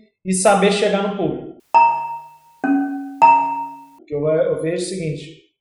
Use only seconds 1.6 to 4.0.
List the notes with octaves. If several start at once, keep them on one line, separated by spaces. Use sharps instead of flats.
A#5
C#4
A#5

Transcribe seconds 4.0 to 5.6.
Porque eu, eu vejo o seguinte,